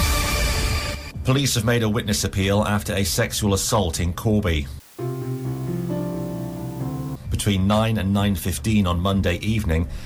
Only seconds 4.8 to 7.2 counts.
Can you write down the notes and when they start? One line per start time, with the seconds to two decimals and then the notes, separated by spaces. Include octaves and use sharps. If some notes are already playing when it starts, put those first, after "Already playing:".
4.98 C3 F4
5.22 C3
5.44 C2
5.67 F3
5.89 F3 D4
6.12 C2
6.35 C2
6.57 C2
6.79 D2 C4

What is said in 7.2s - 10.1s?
Between 9 and 9.15 on Monday evening,